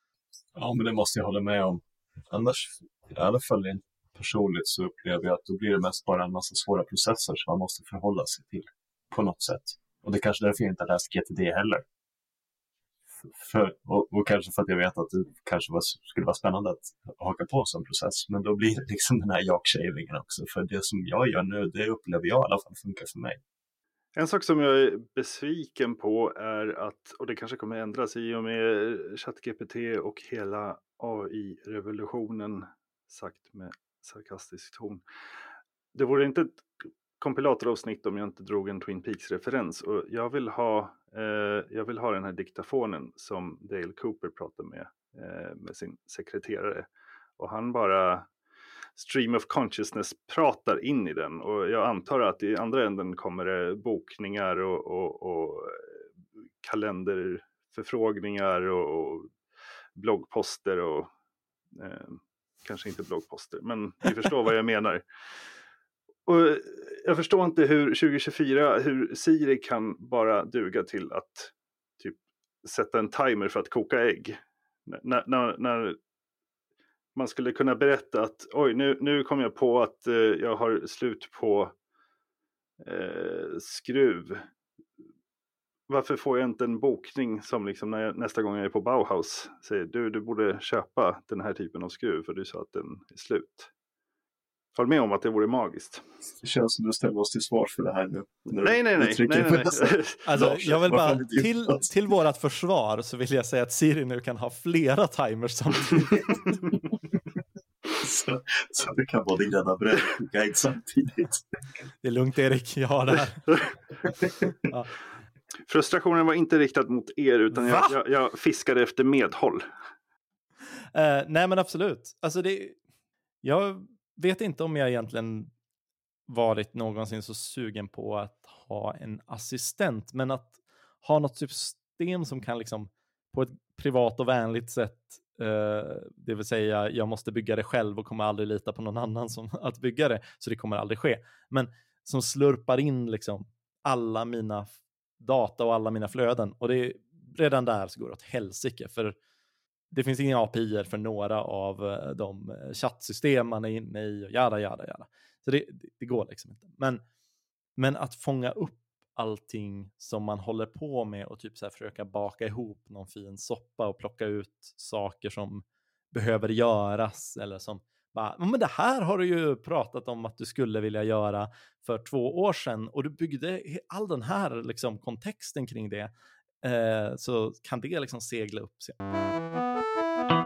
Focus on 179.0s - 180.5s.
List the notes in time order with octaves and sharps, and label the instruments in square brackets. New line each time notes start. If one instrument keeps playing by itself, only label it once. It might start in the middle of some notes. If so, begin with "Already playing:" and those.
Already playing: [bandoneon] G2
E4
E3
B3
A4
E4
B3
[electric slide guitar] E3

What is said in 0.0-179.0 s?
Ja, men det måste jag hålla med om. Annars, i alla fall personligt, så upplever jag att då blir det mest bara en massa svåra processer som man måste förhålla sig till på något sätt. Och det är kanske därför jag inte har läst GTD heller. För, och, och, kanske för att jag vet att det kanske var, skulle vara spännande att haka på en sån process. Men då blir det liksom den här jakshavingen också. För det som jag gör nu, det upplever jag i alla fall funkar för mig. En sak som jag är besviken på är att, och det kanske kommer ändras i och med ChatGPT och hela AI-revolutionen, sagt med sarkastisk ton. Det vore inte ett kompilatoravsnitt om jag inte drog en Twin Peaks-referens. Och jag vill, ha, eh, jag vill ha den här diktafonen som Dale Cooper pratar med, eh, med sin sekreterare. Och han bara stream of consciousness pratar in i den. Och jag antar att i andra änden kommer det bokningar och, och, och eh, kalenderförfrågningar och, och bloggposter och eh, kanske inte bloggposter, men ni förstår vad jag menar. Och eh, jag förstår inte hur 2024, hur Siri kan bara duga till att typ sätta en timer för att koka ägg. När, när, när man skulle kunna berätta att oj, nu, nu kom jag på att eh, jag har slut på eh, skruv. Varför får jag inte en bokning som liksom när jag, nästa gång jag är på Bauhaus säger du, du borde köpa den här typen av skruv för du sa att den är slut. Håll med om att det vore magiskt. Det känns som du ställer oss till svars för det här nu. Nej, nej, nej. nej, nej, nej. alltså, jag vill bara, till, till vårat försvar så vill jag säga att Siri nu kan ha flera timers samtidigt. så, så du kan både grädda bröd och guide samtidigt. Det är lugnt Erik, jag har det här. ja. Frustrationen var inte riktad mot er utan jag, jag, jag fiskade efter medhåll. Eh, nej men absolut. Alltså det, jag vet inte om jag egentligen varit någonsin så sugen på att ha en assistent, men att ha något system som kan liksom på ett privat och vänligt sätt, eh, det vill säga jag måste bygga det själv och kommer aldrig lita på någon annan som att bygga det, så det kommer aldrig ske. Men som slurpar in liksom alla mina data och alla mina flöden. Och det är, redan där så går det åt helsike, för det finns inga API för några av eh, de eh, chattsystem man är inne i och jada, jada, jada. Så det, det, går liksom inte. Men, men att fånga upp allting som man håller på med och typ så här försöka baka ihop någon fin soppa och plocka ut saker som behöver göras eller som bara, men det här har du ju pratat om att du skulle vilja göra för två år sedan och du byggde all den här liksom, kontexten kring det. Eh, så kan det liksom segla upp sig?